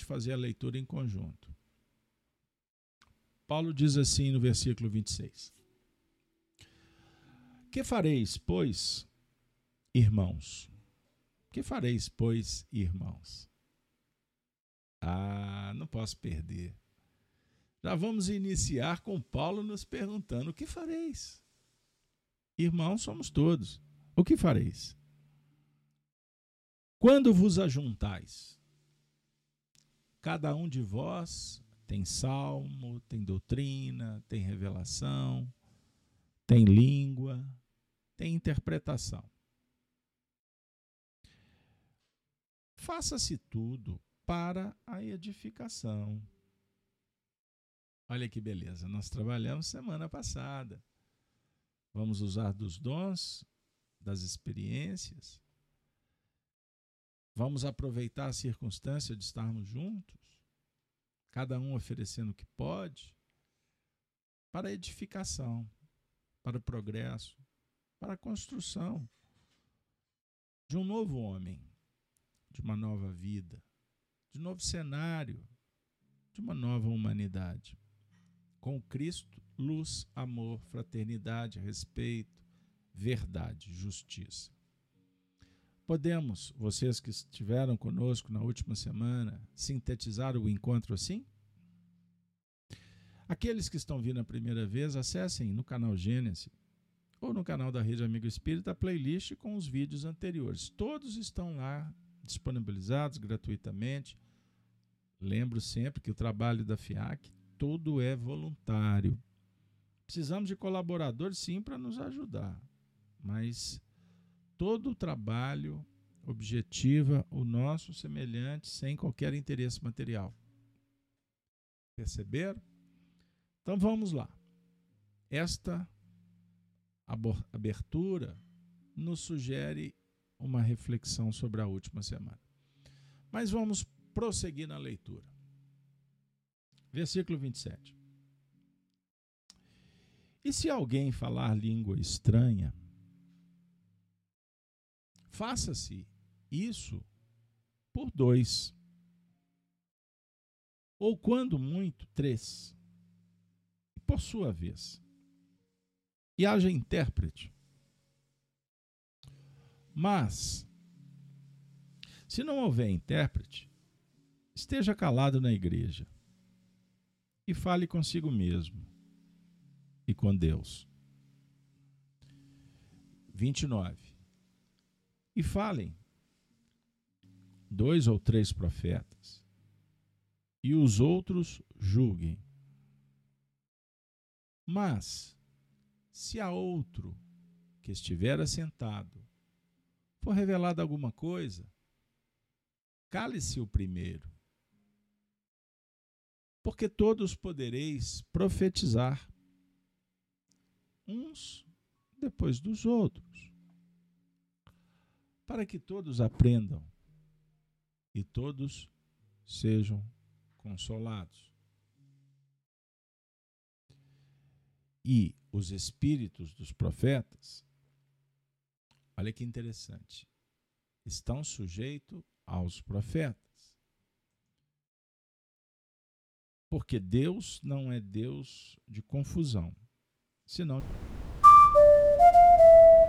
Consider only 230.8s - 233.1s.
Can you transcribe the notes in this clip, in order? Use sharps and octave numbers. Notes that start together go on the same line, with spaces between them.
D6
D5
F5
F5
E5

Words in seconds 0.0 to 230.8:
fazer a leitura em conjunto. Paulo diz assim no versículo 26: Que fareis, pois, irmãos? Que fareis, pois, irmãos? Ah, não posso perder. Já vamos iniciar com Paulo nos perguntando: o que fareis? Irmãos somos todos. O que fareis? Quando vos ajuntais, cada um de vós tem salmo, tem doutrina, tem revelação, tem língua, tem interpretação. Faça-se tudo para a edificação. Olha que beleza, nós trabalhamos semana passada. Vamos usar dos dons, das experiências. Vamos aproveitar a circunstância de estarmos juntos, cada um oferecendo o que pode, para edificação, para o progresso, para a construção de um novo homem, de uma nova vida, de novo cenário, de uma nova humanidade. Com Cristo, luz, amor, fraternidade, respeito, verdade, justiça. Podemos, vocês que estiveram conosco na última semana, sintetizar o encontro assim? Aqueles que estão vindo a primeira vez, acessem no canal Gênesis ou no canal da Rede Amigo Espírita a playlist com os vídeos anteriores. Todos estão lá disponibilizados gratuitamente. Lembro sempre que o trabalho da FIAC todo é voluntário. Precisamos de colaboradores sim para nos ajudar, mas todo o trabalho objetiva o nosso semelhante sem qualquer interesse material. Perceberam? Então vamos lá. Esta abertura nos sugere uma reflexão sobre a última semana. Mas vamos prosseguir na leitura. Versículo 27. E se alguém falar língua estranha, faça-se isso por dois, ou quando muito, três, por sua vez. E haja intérprete. Mas, se não houver intérprete, esteja calado na igreja e fale consigo mesmo e com Deus. 29. E falem dois ou três profetas, e os outros julguem. Mas, se a outro que estiver assentado for revelada alguma coisa, cale-se o primeiro. Porque todos podereis profetizar, uns depois dos outros, para que todos aprendam e todos sejam consolados. E os espíritos dos profetas, olha que interessante, estão sujeitos aos profetas. Porque Deus não é Deus de confusão, senão